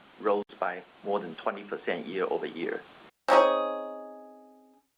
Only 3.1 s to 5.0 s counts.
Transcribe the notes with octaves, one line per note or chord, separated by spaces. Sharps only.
C4 C#4 D#4 G#4